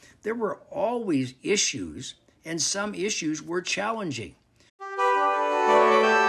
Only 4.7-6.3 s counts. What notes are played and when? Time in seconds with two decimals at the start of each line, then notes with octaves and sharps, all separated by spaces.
4.80 G4
4.98 G4 B4
5.15 D4
5.32 A4
5.50 F#4
5.67 A3 B4 D5
5.79 C#5 E5
5.85 A4
5.90 B5 D6
6.02 G4 E6 G6